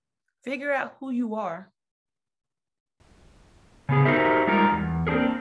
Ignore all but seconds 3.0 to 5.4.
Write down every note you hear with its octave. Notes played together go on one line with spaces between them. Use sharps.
C#3 B3 G#4
D#4 F#4 G4 A#4 C5 E5
G3 G#3 D#4 F4 A#4
E2
A#3 C4 D4 G#4 A#4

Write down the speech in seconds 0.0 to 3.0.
Figure out who you are